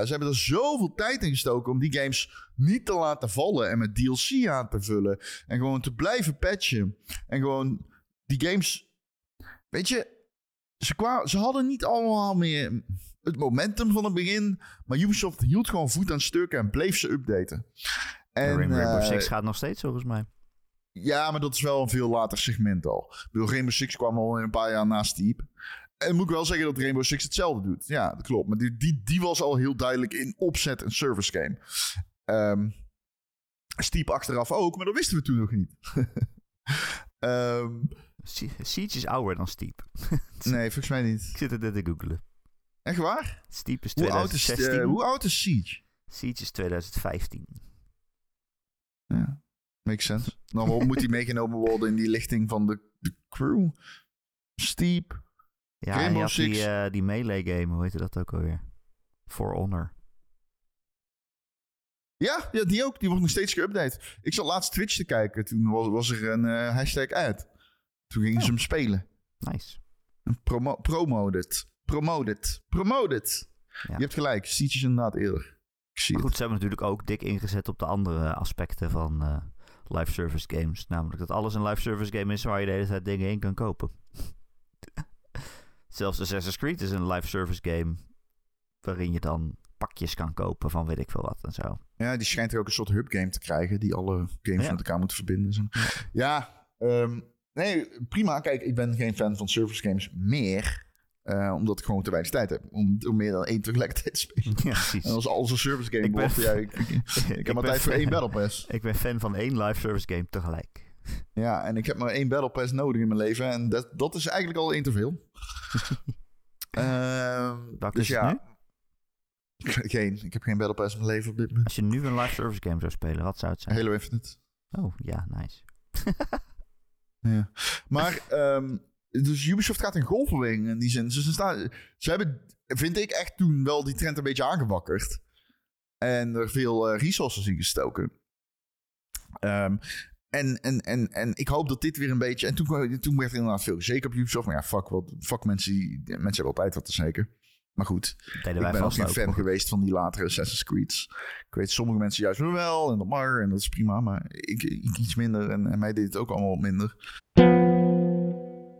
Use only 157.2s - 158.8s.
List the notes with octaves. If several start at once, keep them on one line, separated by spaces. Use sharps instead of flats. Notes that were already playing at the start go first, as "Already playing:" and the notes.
F3 B3